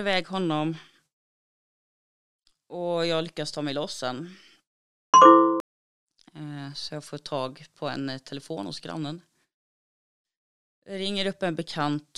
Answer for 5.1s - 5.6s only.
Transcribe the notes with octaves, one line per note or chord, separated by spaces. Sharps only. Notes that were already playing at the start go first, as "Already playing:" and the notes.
C6
E4 A4 C5 D6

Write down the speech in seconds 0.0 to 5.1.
iväg honom. Och jag lyckas ta mig loss sen.